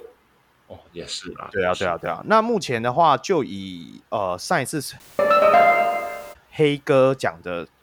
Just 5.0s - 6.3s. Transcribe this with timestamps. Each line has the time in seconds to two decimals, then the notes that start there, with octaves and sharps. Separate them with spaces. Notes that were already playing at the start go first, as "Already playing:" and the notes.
5.19 D5
5.31 E6
5.42 D#5
5.54 F5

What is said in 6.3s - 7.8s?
黑哥讲的